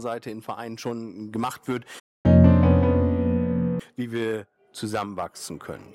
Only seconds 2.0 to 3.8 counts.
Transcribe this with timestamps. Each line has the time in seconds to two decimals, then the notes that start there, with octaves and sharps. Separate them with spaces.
2.25 F2 C3 F3 A#3 C#4 D#4
2.44 C4 D4
2.63 B3 C#4
2.82 B3 C#4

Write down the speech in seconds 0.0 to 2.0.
Seite in Vereinen schon gemacht wird,